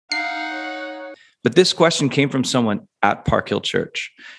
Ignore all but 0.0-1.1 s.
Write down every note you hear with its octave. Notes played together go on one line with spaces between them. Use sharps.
D#4 F5 F#5 C7
C#5